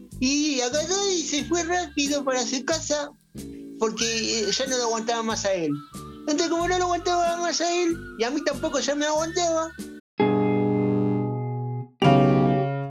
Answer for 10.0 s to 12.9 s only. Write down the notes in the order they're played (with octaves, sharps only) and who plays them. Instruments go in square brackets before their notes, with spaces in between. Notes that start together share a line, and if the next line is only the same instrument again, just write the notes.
[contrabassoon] G2 [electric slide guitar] B2 G#4
[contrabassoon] B1 [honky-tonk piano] C#3 F7 [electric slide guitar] G4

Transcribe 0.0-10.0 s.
Y agarró y se fue rápido para su casa porque eh, ya no lo aguantaba más a él. Entonces, como no lo aguantaba más a él, y a mí tampoco ya me aguantaba,